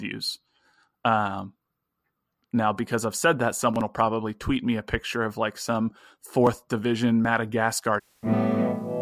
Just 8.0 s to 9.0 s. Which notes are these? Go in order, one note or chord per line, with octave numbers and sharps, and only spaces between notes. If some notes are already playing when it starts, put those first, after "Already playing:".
A2 G3 B3
B2 E3
B2 E3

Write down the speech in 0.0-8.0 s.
use. Um, now, because I've said that, someone will probably tweet me a picture of like some fourth division Madagascar